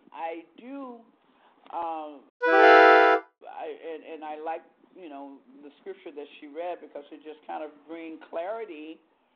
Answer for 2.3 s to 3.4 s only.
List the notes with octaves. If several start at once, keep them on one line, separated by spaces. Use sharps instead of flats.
E4 G4 A4 B4 F5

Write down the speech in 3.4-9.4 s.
I, and, and I like you know the scripture that she read because it just kind of bring clarity